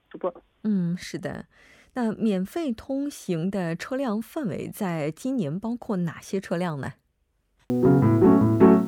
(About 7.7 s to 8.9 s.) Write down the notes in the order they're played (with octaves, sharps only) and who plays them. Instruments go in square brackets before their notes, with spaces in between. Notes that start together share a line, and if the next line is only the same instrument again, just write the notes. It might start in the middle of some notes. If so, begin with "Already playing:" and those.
Already playing: [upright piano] B2 B3
[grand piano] C#3 F#3
A2
F#3 A3 C#4
A2
F#3 A3 C#4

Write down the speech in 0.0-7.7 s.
主播，嗯，是的。那免费通行的车辆范围在今年包括哪些车辆呢？